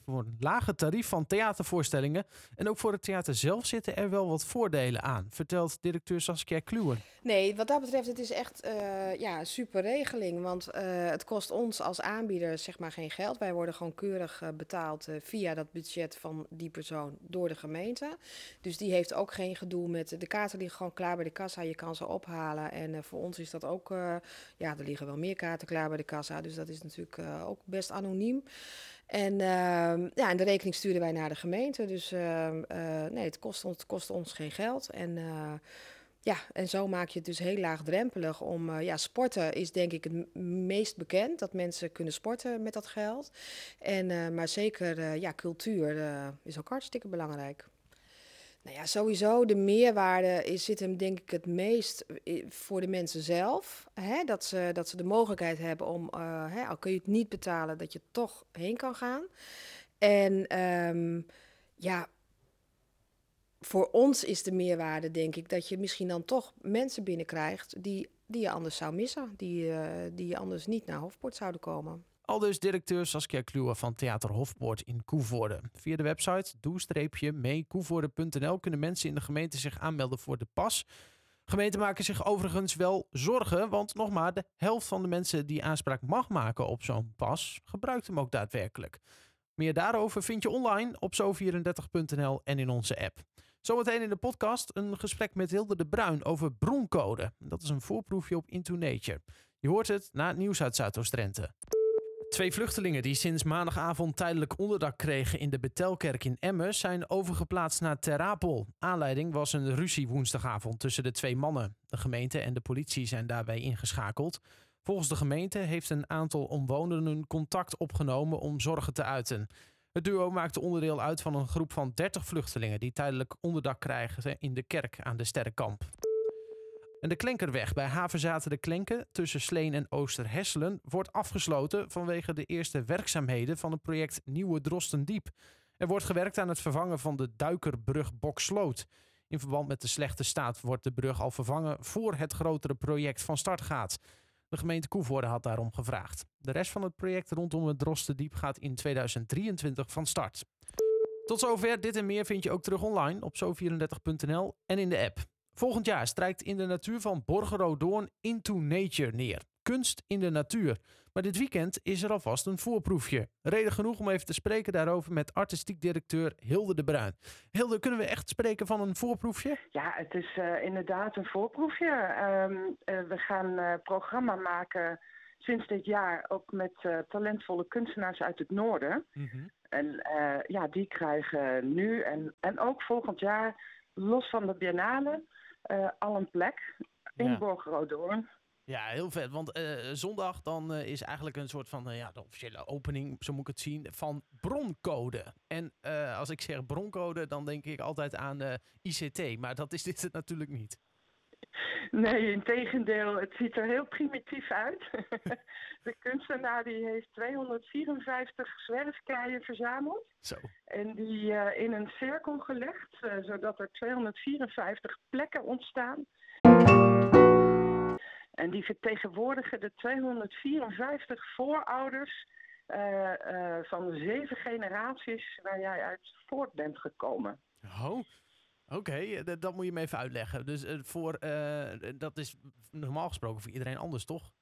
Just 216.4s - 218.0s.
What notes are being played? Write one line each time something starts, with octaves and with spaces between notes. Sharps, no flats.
F3 A#3 F4 B4
A#2 G3 C#6 E7
A#1 F#4 B4